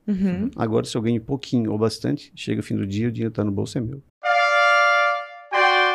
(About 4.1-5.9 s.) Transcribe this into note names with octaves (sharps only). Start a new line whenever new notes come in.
D5 F5
F#4 D5 G5 C6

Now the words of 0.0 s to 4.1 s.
Uhum. Agora, se eu ganho pouquinho ou bastante, chega o fim do dia, o dinheiro tá no bolso, é meu.